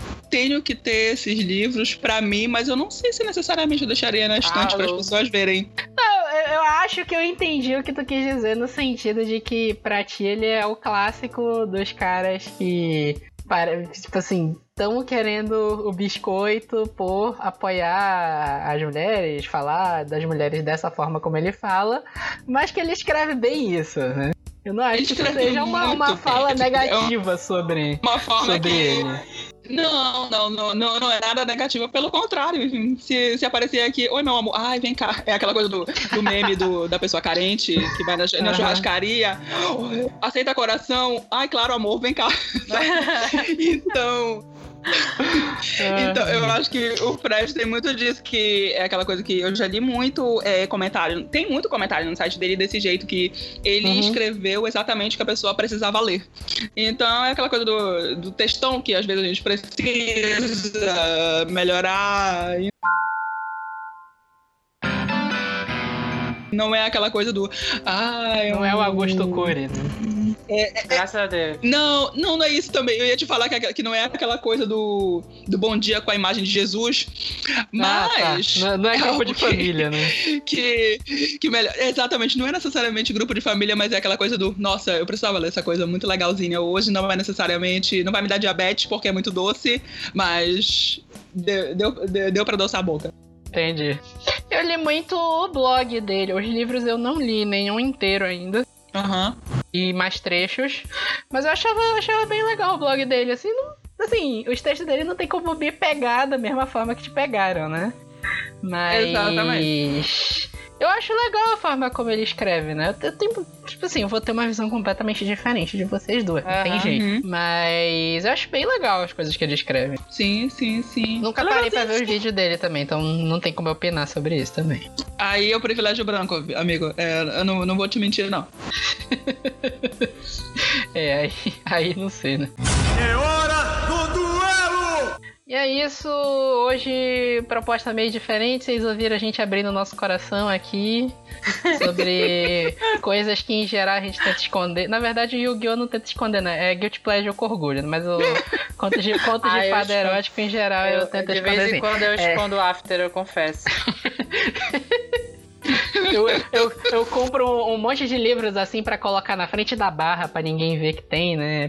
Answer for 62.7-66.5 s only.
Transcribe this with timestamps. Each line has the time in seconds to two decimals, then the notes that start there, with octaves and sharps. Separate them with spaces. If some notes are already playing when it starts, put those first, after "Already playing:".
62.83 A5 C6 F6 F#6
64.84 E2 C3 G3 F6 A6
65.10 G#3 B3 D4 A5
65.31 B4 D5 B5 E6
65.68 D#2 B2 C7
66.12 D7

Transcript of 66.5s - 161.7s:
não é aquela coisa do. Ah, Não é o Augusto Cury, né? Graças a Deus. Não, não, não é isso também. Eu ia te falar que, que não é aquela coisa do, do bom dia com a imagem de Jesus. Ah, tá. Não, não é grupo algo de que- família, né? que, que melhor. Exatamente, não é necessariamente grupo de família, mas é aquela coisa do, nossa, eu precisava ler essa coisa muito legalzinha hoje, não vai necessariamente, não vai me dar diabetes porque é muito doce, mas deu, deu, deu, pra adoçar a boca. Entendi. Eu li muito o blog dele. Os livros eu não li nenhum inteiro ainda. Aham. E mais trechos. Mas eu achava, achava bem legal o blog dele. Assim, não- assim, os textos dele não tem como me pegar da mesma forma que te pegaram, né? Mas. Exatamente. Eu acho legal a forma como ele escreve, né? Eu tenho, tipo assim, eu vou ter uma visão completamente diferente de vocês duas, não tem jeito. Uhum. Mas eu acho bem legal as coisas que ele escreve. Sim, sim, sim. Nunca parei pra ver os vídeos dele também, então não tem como eu opinar sobre isso também. Aí é o privilégio branco, amigo. É, eu não, não vou te mentir, não. É, aí, aí não sei, né? É hora do duelo! E é isso, hoje proposta meio diferente, vocês ouviram a gente abrindo o nosso coração aqui sobre coisas que em geral a gente tenta esconder. Na verdade o Yu-Gi-Oh! não tenta esconder, né? É Guilty Pleasure com orgulho, mas o contos de, contos Ah, de fada erótico em geral eu, Eu, tento de esconder vez em assim. quando eu É. escondo o after, eu confesso. Eu, eu, eu compro um, um monte de livros assim pra colocar na frente da barra pra ninguém ver que tem, né?